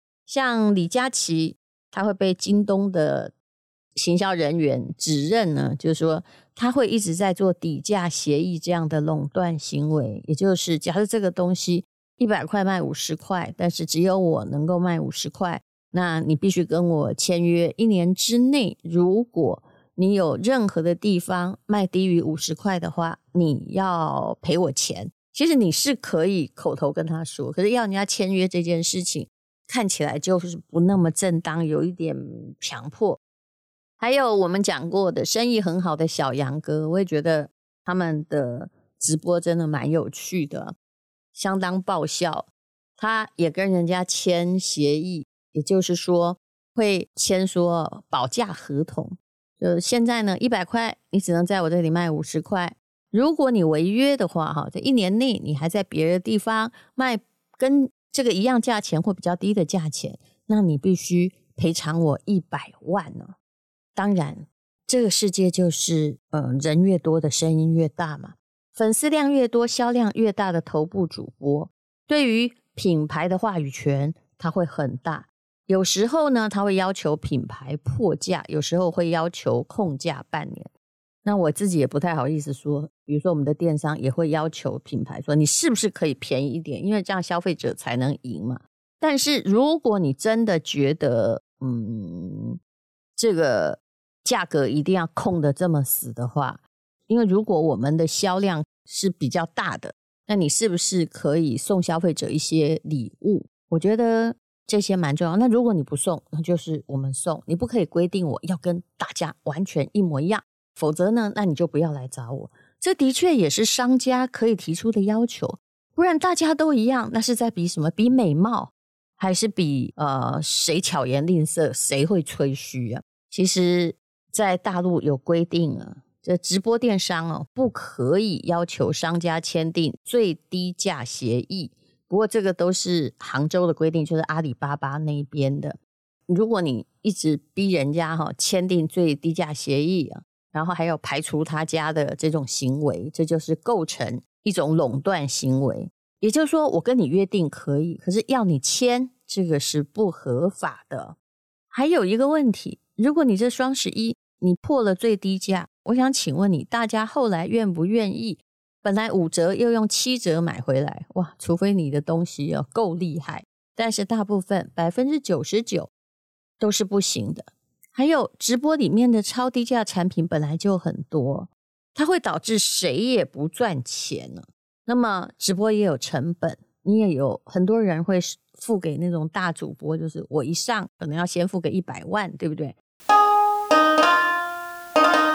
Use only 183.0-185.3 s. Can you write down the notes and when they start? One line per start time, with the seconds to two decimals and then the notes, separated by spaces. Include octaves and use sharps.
183.09 G#4
183.71 D#4
183.98 D#4
184.03 F4
184.96 D#4
185.04 F4
185.14 D#4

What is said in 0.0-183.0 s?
像李佳琦，他会被京东的。行销人员指认呢，就是说他会一直在做底价协议这样的垄断行为，也就是假设这个东西一百块卖五十块，但是只有我能够卖五十块，那你必须跟我签约，一年之内，如果你有任何的地方卖低于五十块的话，你要赔我钱。其实你是可以口头跟他说，可是要人家签约这件事情，看起来就是不那么正当，有一点强迫。还有我们讲过的生意很好的小杨哥，我也觉得他们的直播真的蛮有趣的，相当爆笑。他也跟人家签协议，也就是说会签说保价合同，就现在呢，一百块你只能在我这里卖五十块，如果你违约的话，哈，这一年内你还在别的地方卖跟这个一样价钱或比较低的价钱，那你必须赔偿我一百万呢。当然，这个世界就是，呃，人越多的声音越大嘛。粉丝量越多，销量越大的头部主播，对于品牌的话语权，他会很大。有时候呢，他会要求品牌破价，有时候会要求控价半年。那我自己也不太好意思说，比如说我们的电商也会要求品牌说，你是不是可以便宜一点，因为这样消费者才能赢嘛。但是如果你真的觉得，嗯，这个。价格一定要控得这么死的话，因为如果我们的销量是比较大的，那你是不是可以送消费者一些礼物？我觉得这些蛮重要。那如果你不送，那就是我们送。你不可以规定我要跟大家完全一模一样，否则呢，那你就不要来找我。这的确也是商家可以提出的要求，不然大家都一样，那是在比什么？比美貌，还是比呃谁巧言令色，谁会吹嘘啊？其实。在大陆有规定啊，这直播电商哦，不可以要求商家签订最低价协议。不过这个都是杭州的规定，就是阿里巴巴那一边的。如果你一直逼人家哈签订最低价协议啊，然后还有排除他家的这种行为，这就是构成一种垄断行为。也就是说，我跟你约定可以，可是要你签，这个是不合法的。还有一个问题，如果你这双十一，你破了最低价，我想请问你，大家后来愿不愿意？本来五折又用七折买回来，哇！除非你的东西要够厉害，但是大部分百分之九十九都是不行的。还有直播里面的超低价产品本来就很多，它会导致谁也不赚钱呢？那么直播也有成本，你也有很多人会付给那种大主播，就是我一上可能要先付个一百万，对不对？